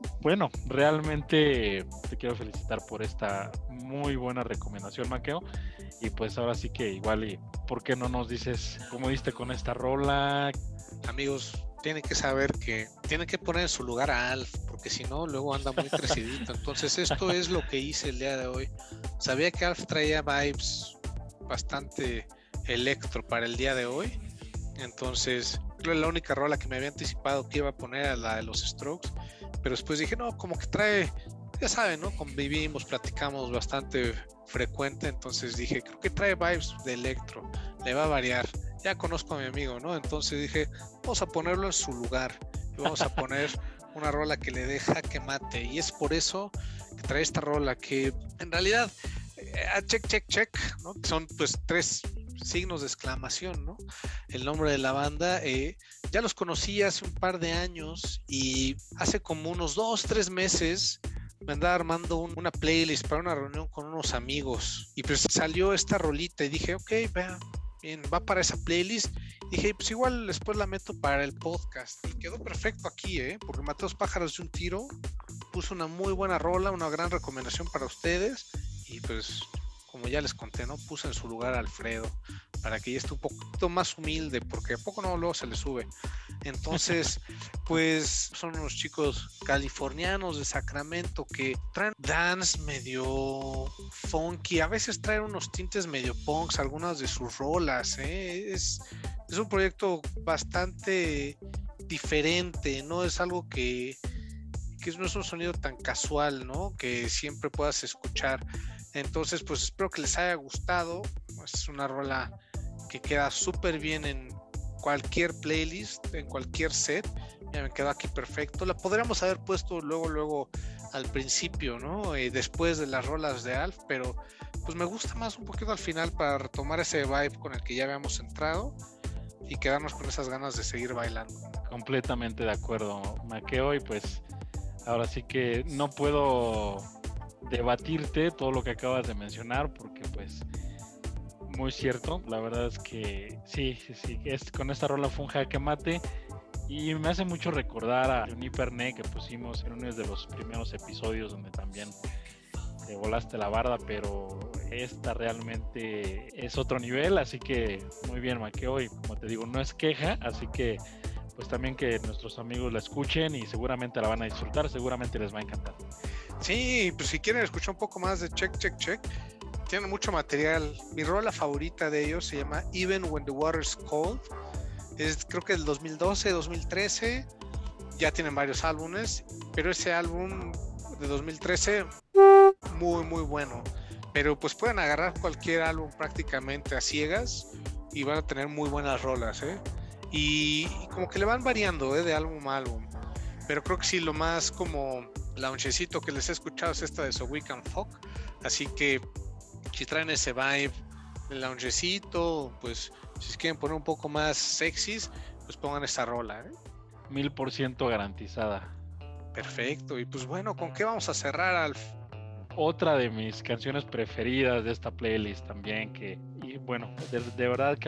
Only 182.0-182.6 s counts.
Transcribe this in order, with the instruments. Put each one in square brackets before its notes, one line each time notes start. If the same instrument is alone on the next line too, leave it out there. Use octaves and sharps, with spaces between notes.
[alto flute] G4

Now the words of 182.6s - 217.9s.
muy muy bueno. Pero pues pueden agarrar cualquier álbum prácticamente a ciegas y van a tener muy buenas rolas, ¿eh? Y, como que le van variando ¿eh? de álbum a álbum. Pero creo que sí, lo más como launchecito que les he escuchado es esta de So We Can Fuck. Así que si traen ese vibe el loungecito, pues si quieren poner un poco más sexys, pues pongan esa rola. ¿eh? Mil por ciento garantizada. Perfecto. Y pues bueno, ¿con qué vamos a cerrar, Alf? Otra de mis canciones preferidas de esta playlist también, que, y bueno, de, verdad que